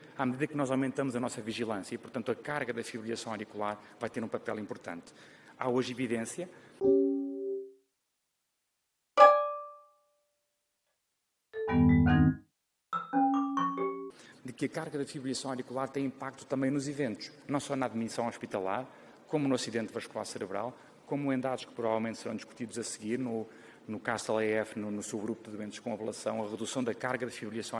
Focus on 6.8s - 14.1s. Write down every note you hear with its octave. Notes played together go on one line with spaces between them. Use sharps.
C#4 G4
D5 G#5
A4
E2 G2 D#3 G3 B3
G#3
D2 D#3 C4 D#4 G#6 A#6
E6
C#4
D6
C#6
G4